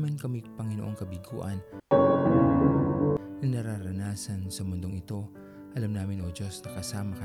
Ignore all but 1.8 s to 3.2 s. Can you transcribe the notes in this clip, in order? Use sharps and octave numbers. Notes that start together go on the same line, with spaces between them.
F#1 C#5
E2
C#3
G1
D3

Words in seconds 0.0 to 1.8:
man kami Panginoong kabiguan